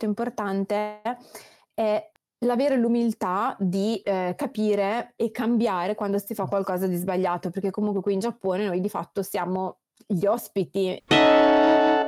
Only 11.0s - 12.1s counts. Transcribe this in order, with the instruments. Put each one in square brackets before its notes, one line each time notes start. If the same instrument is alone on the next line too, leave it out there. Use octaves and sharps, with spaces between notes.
[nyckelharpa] C#4 [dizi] D#4 [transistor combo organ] A4 F#5 [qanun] D#5 E5